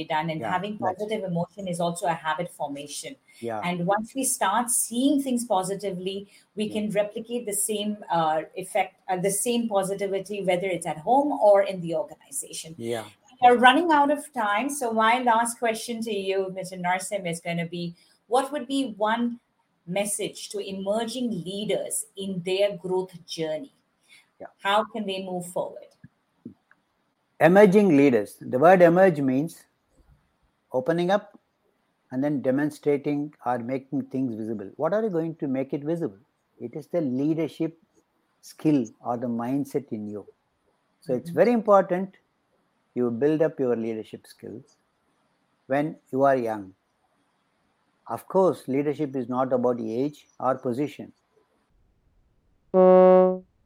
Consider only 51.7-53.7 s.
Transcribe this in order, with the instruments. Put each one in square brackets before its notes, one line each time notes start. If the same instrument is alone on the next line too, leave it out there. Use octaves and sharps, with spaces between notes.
[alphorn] F#3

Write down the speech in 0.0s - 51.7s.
done and yeah, having positive emotion is also a habit formation yeah. and once we start seeing things positively we yeah. can replicate the same uh, effect uh, the same positivity whether it's at home or in the organization yeah we're running out of time so my last question to you mr narsim is going to be what would be one message to emerging leaders in their growth journey? Yeah. How can they move forward? Emerging leaders. The word emerge means opening up and then demonstrating or making things visible. What are you going to make it visible? It is the leadership skill or the mindset in you. So mm-hmm. it's very important you build up your leadership skills when you are young of course, leadership is not about age or position.